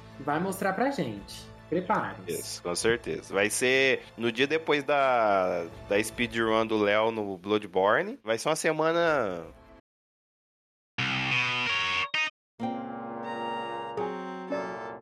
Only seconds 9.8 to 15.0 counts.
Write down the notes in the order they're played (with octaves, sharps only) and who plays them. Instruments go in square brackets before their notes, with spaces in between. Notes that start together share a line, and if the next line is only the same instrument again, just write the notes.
[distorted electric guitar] C2
B2
A#4 C#5
D#5 A#5
[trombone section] C#2 A#2 [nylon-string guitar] A#3 C4 G5
[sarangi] A#5
[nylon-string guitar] F#3 [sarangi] C4 [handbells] G#4 G#5
[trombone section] C2 F#2 A#2 [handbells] C#4 D5 [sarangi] A4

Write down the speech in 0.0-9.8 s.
e vai mostrar pra gente. Prepare-se. Isso, com certeza. Vai ser no dia depois da, da speedrun do Léo no Bloodborne. Vai ser uma semana